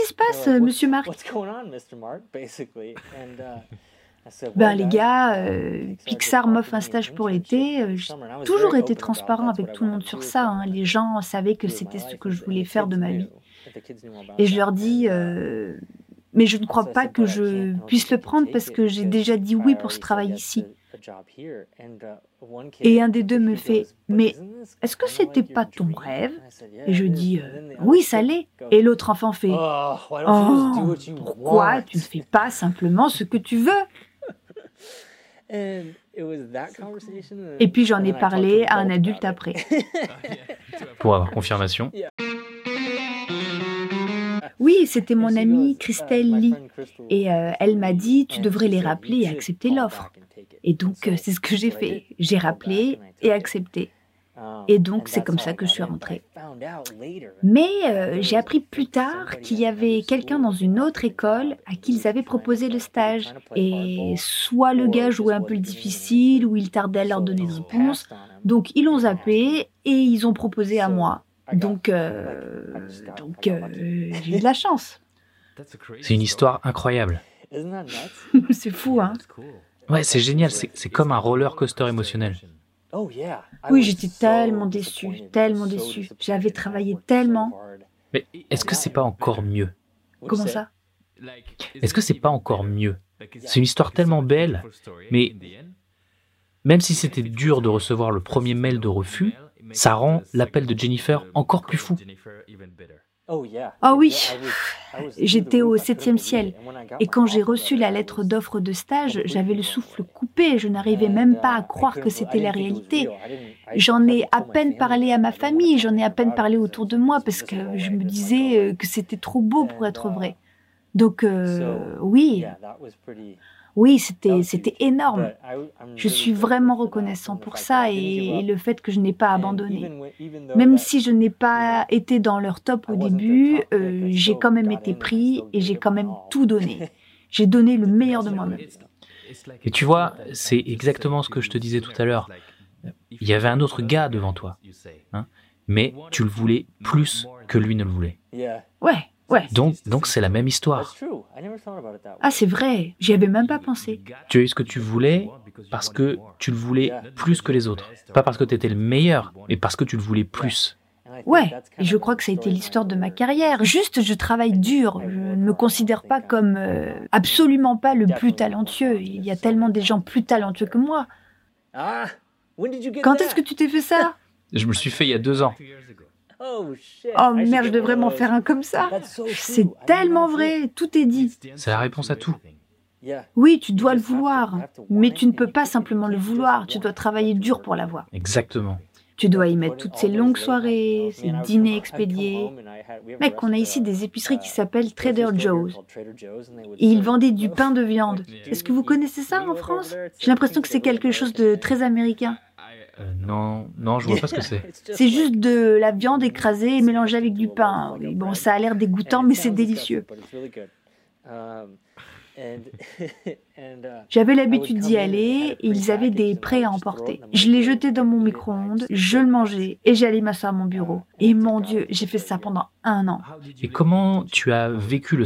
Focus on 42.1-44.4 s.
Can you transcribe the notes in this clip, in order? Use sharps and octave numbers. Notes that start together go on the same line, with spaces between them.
A#3
B3
C4
B3
C4
B3
F3
F#3
F3
F#3
G3
G#3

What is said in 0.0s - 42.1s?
se passe, monsieur Marc? Ben les gars, euh, Pixar m'offre un stage pour l'été. Euh, J'ai toujours été transparent avec tout le monde sur ça. hein. Les gens savaient que c'était ce que je voulais faire de ma vie. Et je leur dis, euh, mais je ne crois pas que je puisse le prendre parce que j'ai déjà dit oui pour ce travail ici. Et un des deux me fait Mais est-ce que c'était pas ton rêve? Et je dis euh, Oui, ça l'est. Et l'autre enfant fait Oh, pourquoi tu ne fais pas simplement ce que tu veux Et puis j'en ai parlé à un adulte après. Pour avoir confirmation.